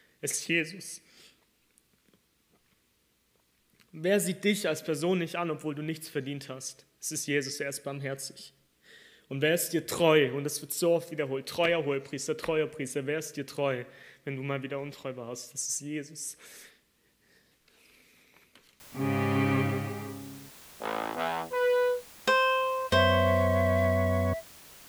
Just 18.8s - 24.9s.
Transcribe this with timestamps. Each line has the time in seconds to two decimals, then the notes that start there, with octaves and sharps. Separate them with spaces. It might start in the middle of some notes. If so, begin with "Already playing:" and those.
18.97 G#2 C#3 G4
20.80 A1
21.16 E2
21.52 B4
22.27 C5
22.92 F#2 B3 C5 C#5 E5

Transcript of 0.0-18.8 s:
Es ist Jesus. Wer sieht dich als Person nicht an, obwohl du nichts verdient hast? Es ist Jesus, er ist barmherzig. Und wer ist dir treu? Und das wird so oft wiederholt. Treuer Hohepriester, treuer Priester. Wer ist dir treu, wenn du mal wieder untreu warst? Das ist Jesus.